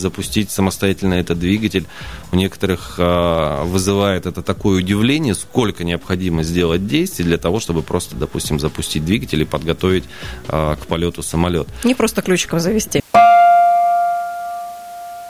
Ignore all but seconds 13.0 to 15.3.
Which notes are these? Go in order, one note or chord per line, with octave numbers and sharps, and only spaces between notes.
F5 D6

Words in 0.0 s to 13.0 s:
запустить самостоятельно этот двигатель. У некоторых э, вызывает это такое удивление, сколько необходимо сделать действий для того, чтобы просто, допустим, запустить двигатель и подготовить э, к полету самолет. Не просто ключиком завести.